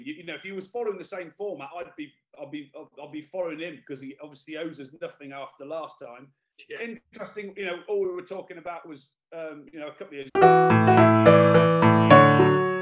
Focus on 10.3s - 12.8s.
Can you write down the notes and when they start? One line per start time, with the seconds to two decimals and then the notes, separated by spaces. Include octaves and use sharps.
10.35 G4
10.41 E3 F#4
10.70 A2
10.87 F#4
10.97 A2 E4
11.26 E3 D5
11.54 E3
11.82 A2
12.10 D3 C#5
12.39 F#3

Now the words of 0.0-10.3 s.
You, you, know, if he was following the same format, I'd be I'll be I'll be following him because he obviously owes us nothing after last time. Yeah. Interesting. You know, all we were talking about was um, you know, a couple of years